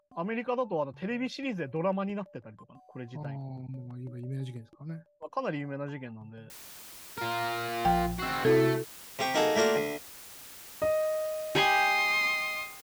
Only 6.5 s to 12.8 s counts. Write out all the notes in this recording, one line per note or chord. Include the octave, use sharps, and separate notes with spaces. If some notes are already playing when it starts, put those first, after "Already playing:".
F4 A#4
A#1 F3 G5
C4 F#4 E6 C7
C3 A3 E4 F#4 A4
C3 G4 C#6
A#3 D#4 F#4 G#4 A4
A3 A#3 D4 F4 F#4
D2
D#5
G4 G#5 B5 C6 D#6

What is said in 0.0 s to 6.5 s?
アメリカだとあのテレビシリーズでドラマになってたりとか、これ自ああ、体。もう今有名な事件ですからね。まあ、かなり有名な事件なんで。